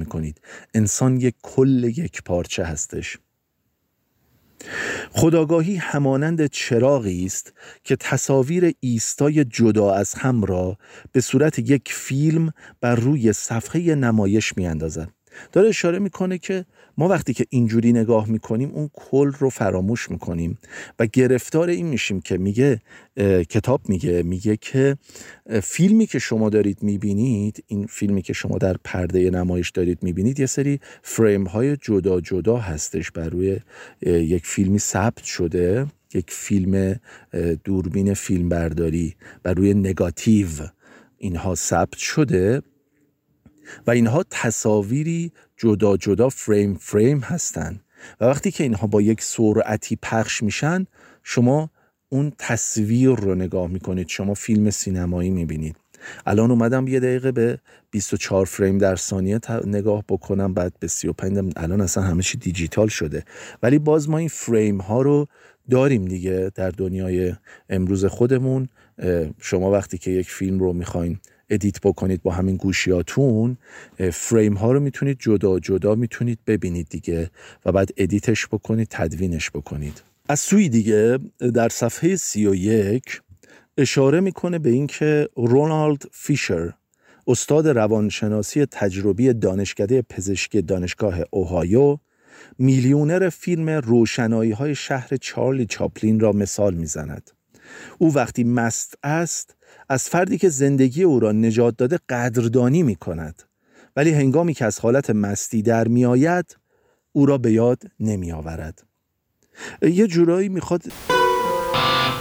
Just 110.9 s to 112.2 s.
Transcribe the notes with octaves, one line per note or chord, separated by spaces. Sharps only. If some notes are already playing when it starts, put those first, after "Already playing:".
F#4 A#4 B4
F3
D#2 C3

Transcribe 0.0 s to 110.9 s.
می‌کنید. انسان یک کل یک پارچه هستش. خودآگاهی همانند چراغی است که تصاویر ایستای جدا از هم را به صورت یک فیلم بر روی صفحه نمایش میاندازد. داره اشاره می‌کنه که ما وقتی که اینجوری نگاه می‌کنیم اون کل رو فراموش می‌کنیم و گرفتار این میشیم که میگه کتاب میگه میگه که فیلمی که شما دارید می‌بینید این فیلمی که شما در پرده نمایش دارید می‌بینید یه سری فریم های جدا جدا هستش بر روی یک فیلمی ثبت شده یک فیلم دوربین فیلم برداری بر روی نگاتیو اینها ثبت شده. و اینها تصاویری جدا جدا فریم فریم هستند و وقتی که اینها با یک سرعتی پخش میشن شما اون تصویر رو نگاه می‌کنید. شما فیلم سینمایی می‌بینید. الان اومدم یه دقیقه به 24 فریم در ثانیه نگاه بکنم بعد به 35 الان اصلا همه چی دیجیتال شده. ولی باز ما این فریم ها رو داریم دیگه در دنیای امروز خودمون. شما وقتی که یک فیلم رو می‌خواین edit بکنید با همین گوشیاتون فریم ها رو می‌تونید جدا جدا می‌تونید ببینید دیگه و بعد edit ش بکنید تدوینش بکنید از سوی دیگه در صفحه 31 اشاره می‌کنه به اینکه رونالد فیشر استاد روانشناسی تجربی دانشکده پزشکی دانشگاه اوهایو میلیونر فیلم روشنایی های شهر چارلی چاپلین را مثال می‌زند. او وقتی مست است از فردی که زندگی او را نجات داده قدردانی می کند. ولی هنگامی که از حالت مستی در می آید او را به یاد نمی آورد. یه جورایی می‌خواد